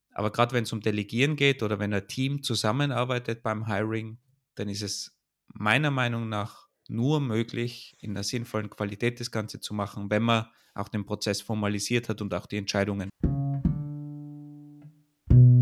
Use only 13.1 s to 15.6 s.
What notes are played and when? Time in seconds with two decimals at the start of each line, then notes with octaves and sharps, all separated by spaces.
13.24 C#3
13.65 D3
15.30 B2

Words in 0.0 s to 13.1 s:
Aber gerade wenn es um Delegieren geht oder wenn ein Team zusammenarbeitet beim Hiring, dann ist es meiner Meinung nach nur möglich, in einer sinnvollen Qualität das Ganze zu machen, wenn man auch den Prozess formalisiert hat und auch die Entscheidungen